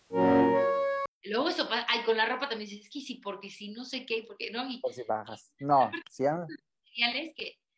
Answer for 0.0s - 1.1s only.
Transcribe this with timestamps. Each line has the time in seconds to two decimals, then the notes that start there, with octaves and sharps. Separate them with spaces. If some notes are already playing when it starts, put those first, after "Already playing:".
0.13 A#2 F#3 C#4 A#4
0.52 C#5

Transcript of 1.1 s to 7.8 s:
Luego eso pasa, ay, con la ropa también dices, es que sí, porque si no sé qué, porque no. Y, o si bajas. No, sí. Es que